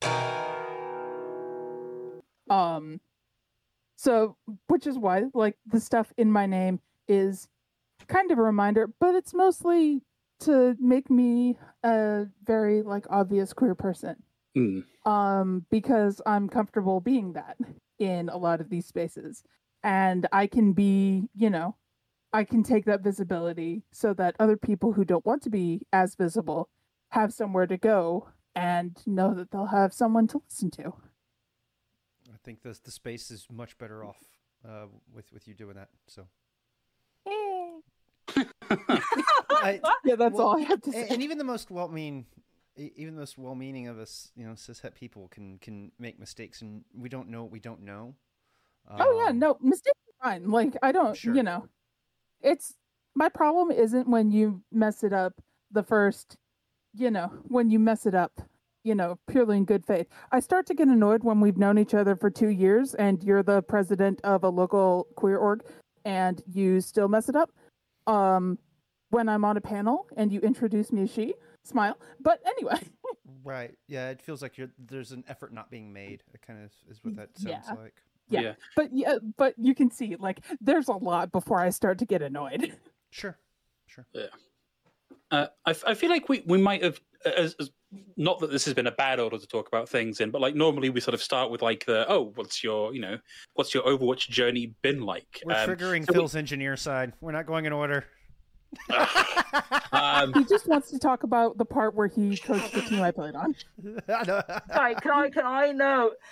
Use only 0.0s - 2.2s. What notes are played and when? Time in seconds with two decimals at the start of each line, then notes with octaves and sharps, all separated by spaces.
0.02 B2 D#3 E3 A#4